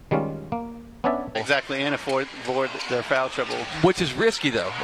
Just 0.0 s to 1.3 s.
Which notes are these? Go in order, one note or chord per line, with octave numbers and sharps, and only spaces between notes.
D#3 G3 G#3 C#4 F4
A#3
B3 C#4 D4 C#5 D5 E5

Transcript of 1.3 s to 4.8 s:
Yeah, exactly, and avoid, avoid their foul trouble. Which is risky, though.